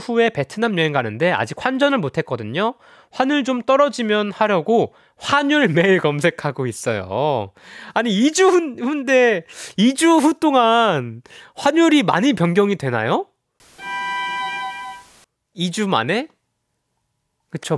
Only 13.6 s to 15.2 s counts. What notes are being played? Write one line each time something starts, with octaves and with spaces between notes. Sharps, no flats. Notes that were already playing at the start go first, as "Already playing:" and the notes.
G5 B5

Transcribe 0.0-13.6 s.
후에 베트남 여행 가는데 아직 환전을 못 했거든요. 환율 좀 떨어지면 하려고 환율 매일 검색하고 있어요. 아니, 2주 후인데, 2주 후 동안 환율이 많이 변경이 되나요?